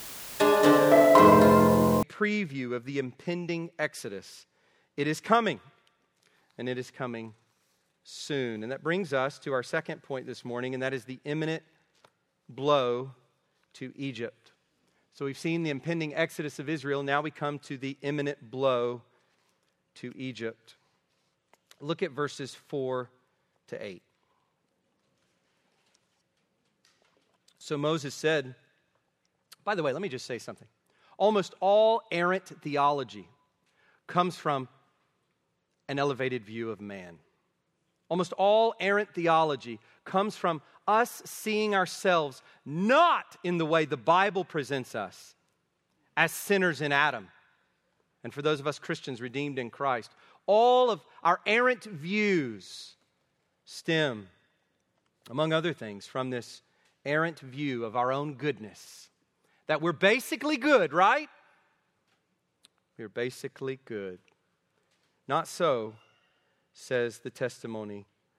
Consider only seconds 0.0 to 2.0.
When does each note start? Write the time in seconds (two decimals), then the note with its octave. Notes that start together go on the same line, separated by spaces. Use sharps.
0.40 G#3 D4 G#5
0.63 D3 C4 D4
0.92 E5
1.15 F1 G#2 C5 B5 C6
1.41 F4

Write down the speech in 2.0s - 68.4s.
preview of the impending Exodus. It is coming, and it is coming soon. And that brings us to our second point this morning, and that is the imminent blow to Egypt. So, we've seen the impending Exodus of Israel. Now we come to the imminent blow to Egypt. Look at verses 4 to 8. So Moses said, by the way, let me just say something. Almost all errant theology comes from an elevated view of man. Almost all errant theology comes from us seeing ourselves not in the way the Bible presents us as sinners in Adam. And for those of us Christians redeemed in Christ, all of our errant views stem, among other things, from this errant view of our own goodness. That we're basically good, right? We're basically good. Not so, says the testimony